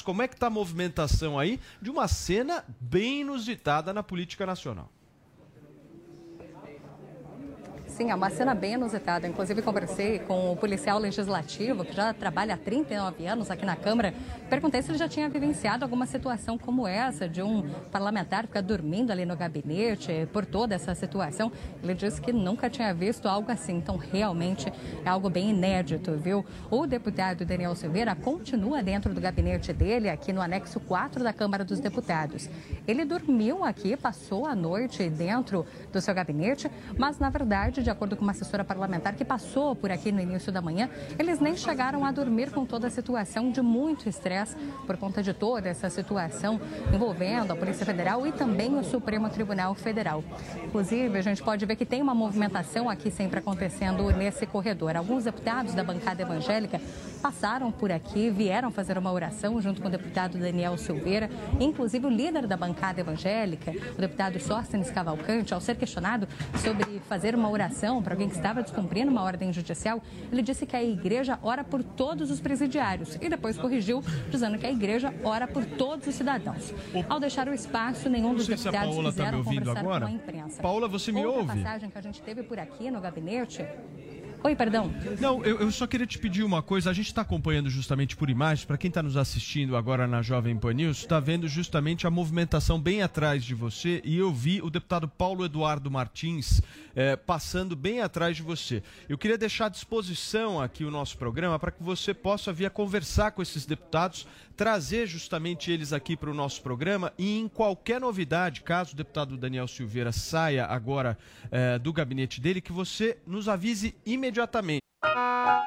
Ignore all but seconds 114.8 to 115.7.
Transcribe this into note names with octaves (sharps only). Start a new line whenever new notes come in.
D#5 F6 D#7
B3
F#5 G#5 F6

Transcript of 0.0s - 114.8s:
Como é que está a movimentação aí de uma cena bem inusitada na política nacional? Sim, é uma cena bem inusitada. Inclusive, conversei com o policial legislativo, que já trabalha há 39 anos aqui na Câmara. Perguntei se ele já tinha vivenciado alguma situação como essa, de um parlamentar ficar dormindo ali no gabinete, por toda essa situação. Ele disse que nunca tinha visto algo assim. Então, realmente é algo bem inédito, viu? O deputado Daniel Silveira continua dentro do gabinete dele, aqui no anexo 4 da Câmara dos Deputados. Ele dormiu aqui, passou a noite dentro do seu gabinete, mas, na verdade, de acordo com uma assessora parlamentar que passou por aqui no início da manhã, eles nem chegaram a dormir com toda a situação de muito estresse por conta de toda essa situação envolvendo a Polícia Federal e também o Supremo Tribunal Federal. Inclusive, a gente pode ver que tem uma movimentação aqui sempre acontecendo nesse corredor. Alguns deputados da bancada evangélica passaram por aqui, vieram fazer uma oração junto com o deputado Daniel Silveira, inclusive o líder da bancada evangélica, o deputado Sóstenes Cavalcante, ao ser questionado sobre fazer uma oração para alguém que estava descumprindo uma ordem judicial, ele disse que a igreja ora por todos os presidiários e depois corrigiu, dizendo que a igreja ora por todos os cidadãos. Ao deixar o espaço, nenhum dos deputados tá quiseram ouvindo conversar agora. com a imprensa. Paola, você me Outra ouve? passagem que a gente teve por aqui no gabinete Oi, perdão. Não, eu, eu só queria te pedir uma coisa. A gente está acompanhando justamente por imagens. Para quem está nos assistindo agora na Jovem Pan News, está vendo justamente a movimentação bem atrás de você. E eu vi o deputado Paulo Eduardo Martins eh, passando bem atrás de você. Eu queria deixar à disposição aqui o nosso programa para que você possa vir conversar com esses deputados, trazer justamente eles aqui para o nosso programa e em qualquer novidade, caso o deputado Daniel Silveira saia agora eh, do gabinete dele, que você nos avise imediatamente.